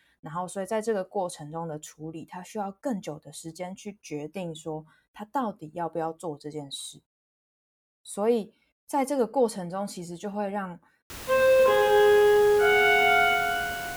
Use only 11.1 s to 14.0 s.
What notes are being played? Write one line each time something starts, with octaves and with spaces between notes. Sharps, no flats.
C5
G#4
F5 F#5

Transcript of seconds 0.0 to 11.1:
然后所以在这个过程中的处理，他需要更久的时间去决定说他到底要不要做这件事。所以，在这个过程中，其实就会让